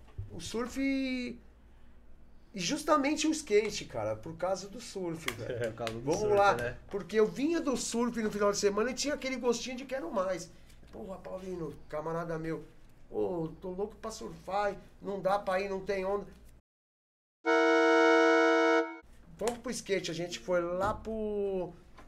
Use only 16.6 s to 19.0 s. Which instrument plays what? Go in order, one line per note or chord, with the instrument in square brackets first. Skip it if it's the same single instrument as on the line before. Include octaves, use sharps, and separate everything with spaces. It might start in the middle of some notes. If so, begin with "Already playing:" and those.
[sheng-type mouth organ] E4 A#4 F#5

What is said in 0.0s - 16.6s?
o surf. E justamente o skate, cara, por causa do surf, velho. Por causa do Vamos surf, lá, né? porque eu vinha do surf no final de semana e tinha aquele gostinho de quero mais. Porra, Paulino, camarada meu, ô, tô louco pra surfar, não dá pra ir, não tem onda.